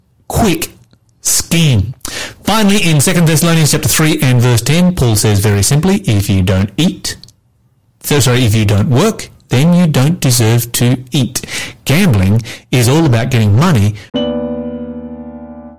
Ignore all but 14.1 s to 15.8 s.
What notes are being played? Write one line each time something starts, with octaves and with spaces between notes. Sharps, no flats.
D#2 B3 D5 F#7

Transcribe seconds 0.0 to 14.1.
quick scheme. Finally, in 2 Thessalonians chapter 3 and verse 10, Paul says very simply, if you don't eat, so sorry, if you don't work, then you don't deserve to eat. Gambling is all about getting money